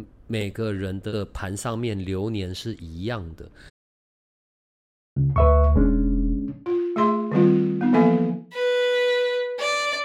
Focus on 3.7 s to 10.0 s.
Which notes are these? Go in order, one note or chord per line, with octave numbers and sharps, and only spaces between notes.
C#2
D2 B4 E5 C#6
E1 G#3 C#4 D4
F4
A3 G#4 E5 C6
D#3 G3 C4 F4
B3 D#4
E3 F3 A#3 A4 E5 G#5
B4
D5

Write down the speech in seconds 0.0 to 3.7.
每个人的盘上面流年是一样的，